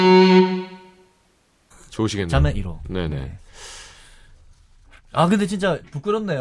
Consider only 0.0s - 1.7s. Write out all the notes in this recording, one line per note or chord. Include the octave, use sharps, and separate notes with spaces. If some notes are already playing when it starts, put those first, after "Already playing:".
Already playing: F#3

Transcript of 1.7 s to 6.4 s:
좋으시겠네요. 자매 1호. 네네. 아, 근데 진짜 부끄럽네요.